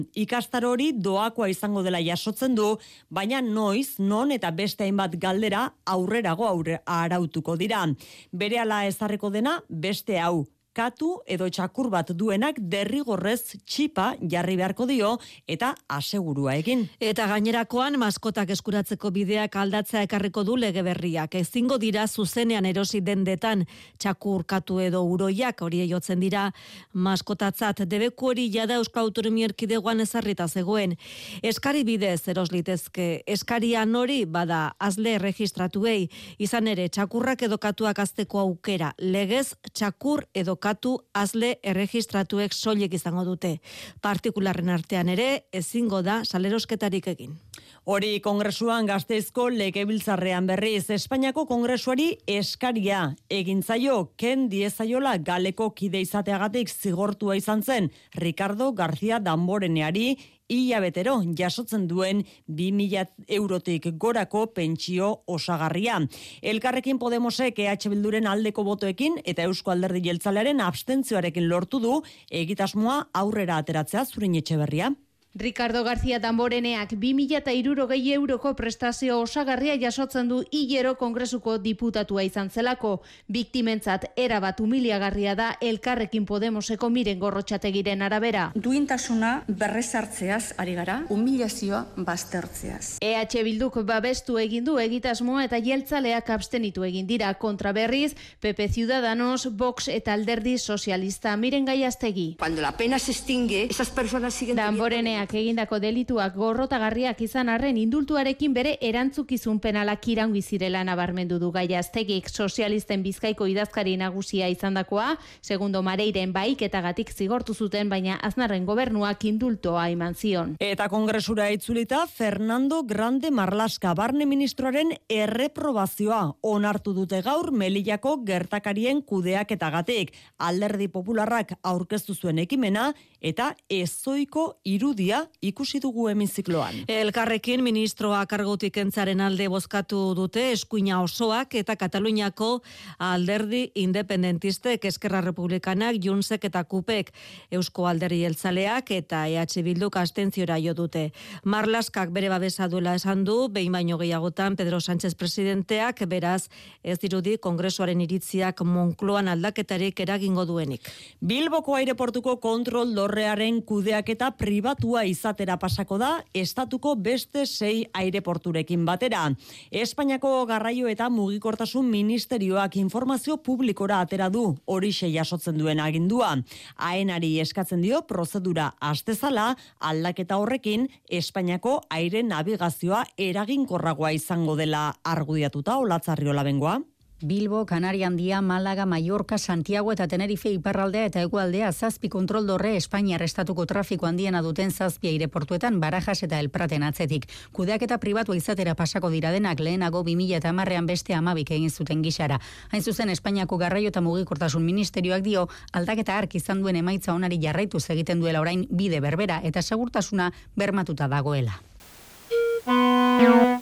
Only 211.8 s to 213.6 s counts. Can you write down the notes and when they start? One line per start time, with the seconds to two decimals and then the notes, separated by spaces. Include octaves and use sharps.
212.31 A#4
212.68 B3 C6
213.19 A#3 B4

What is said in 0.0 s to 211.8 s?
Ikastaro hori doakoa izango dela jasotzen du, baina noiz, non eta beste hainbat galdera aurrerago aurre arautuko dira. Bere ala ezarreko dena beste hau katu edo txakur bat duenak derrigorrez txipa jarri beharko dio eta asegurua egin. Eta gainerakoan maskotak eskuratzeko bideak aldatzea ekarriko du lege berriak. Ezingo dira zuzenean erosi dendetan txakur katu edo uroiak hori jotzen dira maskotatzat debeku hori jada Euskal Autonomia Erkidegoan ezarrita zegoen. Eskari bidez eros litezke eskaria nori bada azle registratuei izan ere txakurrak edo katuak azteko aukera legez txakur edo katu azle erregistratuek soilek izango dute. Partikularren artean ere ezingo da salerosketarik egin. Hori kongresuan gazteizko legebiltzarrean berriz Espainiako kongresuari eskaria egin zaio ken diezaiola galeko kide izateagatik zigortua izan zen Ricardo García Damboreneari ia betero jasotzen duen 2000 eurotik gorako pentsio osagarria. Elkarrekin Podemosek EH Bilduren aldeko botoekin eta Eusko Alderdi Jeltzalearen abstentzioarekin lortu du egitasmoa aurrera ateratzea zurin etxe berria. Ricardo García Tamboreneak 2000 eta irurogei euroko prestazio osagarria jasotzen du hilero kongresuko diputatua izan zelako. Biktimentzat erabat humiliagarria da elkarrekin Podemoseko miren gorrotxategiren arabera. Duintasuna berrezartzeaz ari gara, humilazioa baztertzeaz. EH Bilduk babestu egin du egitasmoa eta jeltzaleak abstenitu egin dira kontra berriz, PP Ciudadanos, Vox eta Alderdi Sozialista miren gaiaztegi. Cuando la pena se extingue, esas personas siguen... Damboreneak umeak egindako delituak gorrotagarriak izan arren indultuarekin bere erantzukizun penalak iraungi zirela nabarmendu du gaiaztegik sozialisten bizkaiko idazkari nagusia izandakoa, segundo mareiren baiketagatik zigortu zuten baina aznarren gobernuak indultoa eman zion. Eta kongresura itzulita Fernando Grande Marlaska barne ministroaren erreprobazioa onartu dute gaur Melillako gertakarien kudeaketagatik. Alderdi Popularrak aurkeztu zuen ekimena eta ezoiko irudia ikusi dugu hemizikloan. Elkarrekin ministroa kargotik entzaren alde bozkatu dute eskuina osoak eta Kataluniako alderdi independentistek Eskerra Republikanak, Junsek eta Kupek Eusko Alderri Eltzaleak eta EH Bilduk astentziora jo dute. Marlaskak bere babesa duela esan du, behin baino gehiagotan Pedro Sánchez presidenteak beraz ez dirudi kongresuaren iritziak Monkloan aldaketarik eragingo duenik. Bilboko aireportuko kontrol dorrearen kudeak eta pribatua izatera pasako da estatuko beste sei aireporturekin batera. Espainiako garraio eta mugikortasun ministerioak informazio publikora atera du hori jasotzen duen agindua. Aenari eskatzen dio prozedura astezala aldaketa horrekin Espainiako aire navigazioa eraginkorragoa izango dela argudiatuta olatzarriola bengoa. Bilbo, Kanaria Handia, Malaga, Mallorca, Santiago eta Tenerife iparraldea eta egualdea zazpi kontrol dorre Espainia estatuko trafiko handiena duten zazpi aireportuetan Barajas eta El Praten atzetik. Kudeak eta pribatu izatera pasako dira denak lehenago 2000 eta marrean beste amabik egin zuten gixara. Hain zuzen Espainiako garraio eta mugikortasun ministerioak dio aldaketa ark izan duen emaitza onari jarraitu egiten duela orain bide berbera eta segurtasuna bermatuta dagoela.